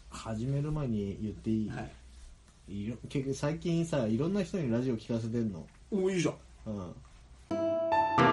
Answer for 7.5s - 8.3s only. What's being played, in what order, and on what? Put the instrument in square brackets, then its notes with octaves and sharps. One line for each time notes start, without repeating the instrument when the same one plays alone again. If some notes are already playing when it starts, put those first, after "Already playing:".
[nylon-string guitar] E4
[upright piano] A5
[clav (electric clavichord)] C3 E3 A#3 [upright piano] A5 D6